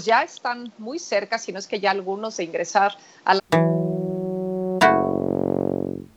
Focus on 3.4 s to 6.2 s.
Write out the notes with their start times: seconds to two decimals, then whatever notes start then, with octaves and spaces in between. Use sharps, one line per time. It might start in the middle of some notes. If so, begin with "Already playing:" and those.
3.52 E3 F#3
4.81 F#1 A3 E4 F#4